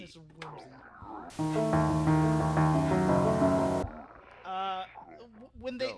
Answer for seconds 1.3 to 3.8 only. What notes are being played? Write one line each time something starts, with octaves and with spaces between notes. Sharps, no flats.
D#3
A3
D#2
D#2
D#3
A3
D#2
D#2
F#2
F#3
F#1
A3
F#2
F#3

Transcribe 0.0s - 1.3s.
It's whimsy.